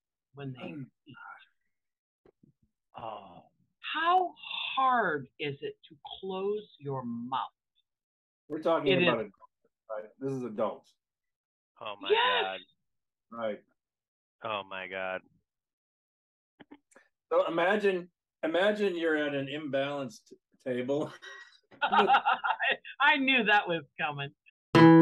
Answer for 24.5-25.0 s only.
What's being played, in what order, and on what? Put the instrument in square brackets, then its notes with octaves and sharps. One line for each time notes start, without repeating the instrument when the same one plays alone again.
[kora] E3